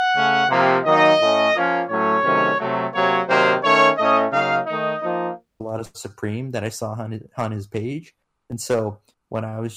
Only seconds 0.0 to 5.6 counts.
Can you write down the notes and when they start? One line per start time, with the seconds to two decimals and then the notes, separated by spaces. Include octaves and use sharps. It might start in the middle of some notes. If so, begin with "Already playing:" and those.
Already playing: F#5
0.15 C#3 A3 C#4
0.50 C3 F3 A#3
0.85 D#3 F#3 A#3 D#4 D#5
1.19 A2 A3 C#4
1.55 F3 A#3 C#4
1.88 A2 F#3 A3 C#4 C#5
2.24 C3 D#3 F#3 A3 C#4
2.59 C3 F#3 A3
2.93 C3 F#3 A#3 C#5
3.28 C3 D#3 F#3 A#3 C5
3.63 D#3 A3 C#4 C#5
3.97 A2 A3 C#4 D#5
4.31 C#3 F#3 A#3 D#4 F5
4.66 D#3 A3 D#4 D#5
5.01 F3 A#3 D#4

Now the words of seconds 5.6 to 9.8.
lot of Supreme that I saw on his, on his page, and so when I was